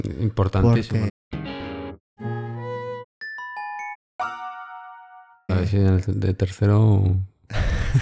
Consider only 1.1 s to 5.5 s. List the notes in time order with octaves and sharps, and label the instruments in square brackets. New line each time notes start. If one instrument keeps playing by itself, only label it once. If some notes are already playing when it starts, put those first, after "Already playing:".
[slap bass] C2 G#2 [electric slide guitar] D#3
[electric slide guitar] C#4 G#4 A#4
[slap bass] E2 G2
[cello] A#2 G#4
B4
[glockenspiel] A6
B5
G#5
C#7
[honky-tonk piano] F#5 A#5 D6 E6 F6